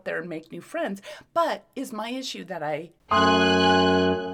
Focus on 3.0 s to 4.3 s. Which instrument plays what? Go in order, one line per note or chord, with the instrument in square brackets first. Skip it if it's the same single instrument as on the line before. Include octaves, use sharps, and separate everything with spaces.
[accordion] F#2 [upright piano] A3 C6 D#6 [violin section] G#5 F#6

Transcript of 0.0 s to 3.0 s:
there and make new friends. But is my issue that I